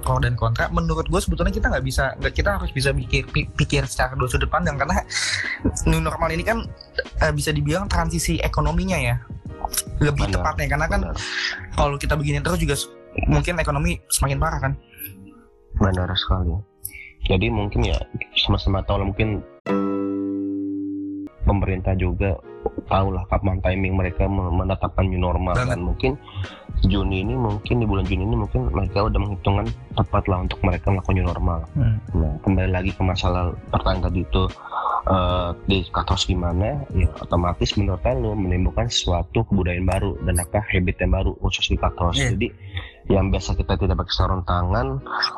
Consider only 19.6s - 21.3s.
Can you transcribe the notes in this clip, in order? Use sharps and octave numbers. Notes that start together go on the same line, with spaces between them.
G2 E5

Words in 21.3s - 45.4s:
pemerintah juga tahu lah kapan timing mereka menetapkan new normal dan mungkin Juni ini mungkin di bulan Juni ini mungkin mereka udah menghitungkan tepat lah untuk mereka melakukan new normal. Hmm. Nah kembali lagi ke masalah pertanyaan tadi itu uh, di katos gimana ya otomatis menurut lo menimbulkan sesuatu kebudayaan baru dan apa habit yang baru khusus di katos. Yeah. Jadi yang biasa kita tidak pakai sarung tangan